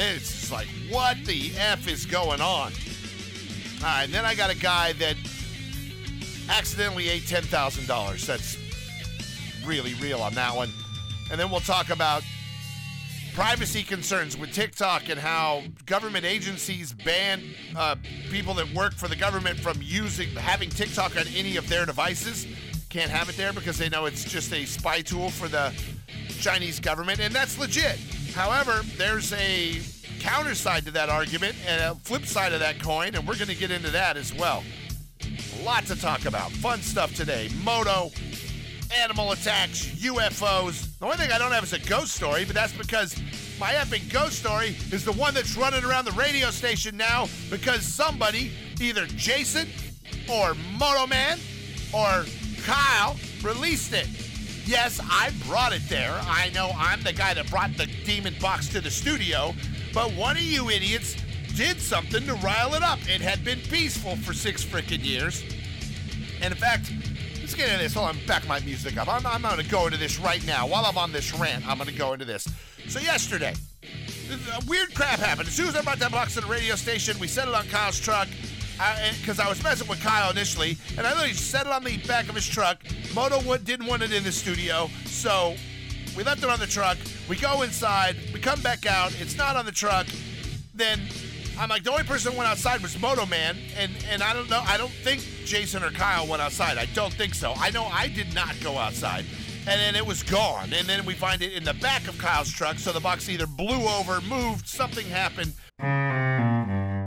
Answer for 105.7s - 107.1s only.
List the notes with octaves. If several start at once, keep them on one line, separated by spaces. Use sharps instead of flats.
C#3
C3
A#2
G2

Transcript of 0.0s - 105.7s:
It's just like, what the F is going on? All right, and then I got a guy that accidentally ate $10,000. That's really real on that one. And then we'll talk about privacy concerns with TikTok and how government agencies ban uh, people that work for the government from using having TikTok on any of their devices. Can't have it there because they know it's just a spy tool for the Chinese government, and that's legit. However, there's a counter side to that argument and a flip side of that coin, and we're going to get into that as well. A lot to talk about. Fun stuff today. Moto, animal attacks, UFOs. The only thing I don't have is a ghost story, but that's because my epic ghost story is the one that's running around the radio station now because somebody, either Jason or Moto Man or Kyle, released it. Yes, I brought it there. I know I'm the guy that brought the demon box to the studio, but one of you idiots did something to rile it up. It had been peaceful for six freaking years. And in fact, let's get into this. Hold on, back my music up. I'm, I'm going to go into this right now. While I'm on this rant, I'm going to go into this. So, yesterday, weird crap happened. As soon as I brought that box to the radio station, we set it on Kyle's truck because I, eh, I, was messing with Kyle initially, and I literally set it on the back of his truck. Moto didn't want it in the studio, so we left it on the truck. We go inside, we come back out, it's not on the truck. Then I'm like, the only person that went outside was Moto Man, and and I don't know, I don't think Jason or Kyle went outside. I don't think so. I know I did not go outside. and then it was gone. And then we find it in the back of Kyle's truck, so the box either blew over, moved, something happened,